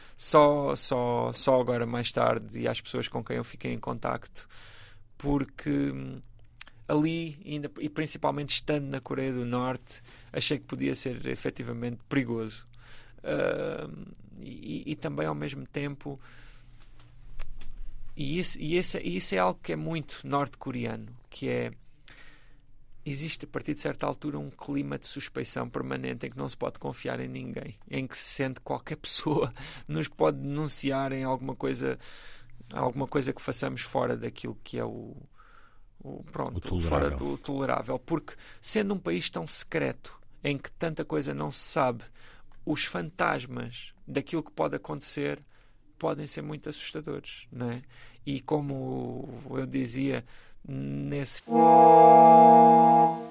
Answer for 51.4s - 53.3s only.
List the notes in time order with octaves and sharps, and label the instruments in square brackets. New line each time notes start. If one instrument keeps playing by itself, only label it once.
[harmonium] E3 A#3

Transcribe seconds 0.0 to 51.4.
Só, só, só agora mais tarde e às pessoas com quem eu fiquei em contacto, porque hum, ali, ainda, e principalmente estando na Coreia do Norte, achei que podia ser efetivamente perigoso. Uh, e, e, também ao mesmo tempo e, esse, e, esse, e isso é algo que é muito norte-coreano, que é existe a partir de certa altura um clima de suspeição permanente em que não se pode confiar em ninguém, em que se sente que qualquer pessoa nos pode denunciar em alguma coisa, alguma coisa que façamos fora daquilo que é o, o pronto, o tolerável. fora do tolerável, porque sendo um país tão secreto em que tanta coisa não se sabe, os fantasmas daquilo que pode acontecer podem ser muito assustadores, não é? E como eu dizia nesse